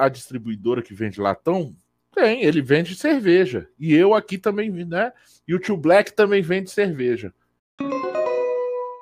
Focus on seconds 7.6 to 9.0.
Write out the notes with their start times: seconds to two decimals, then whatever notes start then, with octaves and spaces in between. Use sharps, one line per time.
7.80 C#4
7.92 C5
8.03 F#4
8.15 D#5
8.26 B4